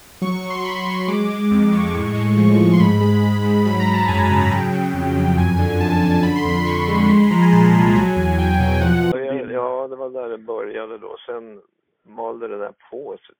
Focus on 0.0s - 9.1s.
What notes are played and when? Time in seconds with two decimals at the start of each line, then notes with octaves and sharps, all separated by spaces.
0.22 F#3 C#6
0.37 C#6
0.43 F#3
0.50 C6
0.65 F#3 B5
0.86 F#3 C#6
1.08 G#3 D6
1.29 G#3
1.51 F2 D6
1.72 G#3 C#6
1.93 A2
2.15 G#3
2.37 F3
2.57 G#3
2.73 C6
2.80 G#2 B5
3.01 G#3
3.23 G#3
3.44 G#2
3.65 F#3 B5
3.80 A#5
3.87 F#3
3.94 A5
4.08 F#2 G#5
4.30 C#3
4.51 F#3 G5
4.72 F#3
4.94 F2
5.16 F2
5.37 F#2 G#5
5.59 D3
5.80 F#2 A5
6.01 D3
6.23 D3 B5
6.36 C6
6.45 F2 B5
6.66 D3 C#6
6.88 G#3
7.10 G#3 C6
7.20 B5
7.30 F3 A#5
7.42 G#5
7.52 A#2 A5
7.74 C2
7.95 F#3 G#5
8.16 E2 G#5
8.38 E2 G5
8.60 B2
8.81 F3 F#5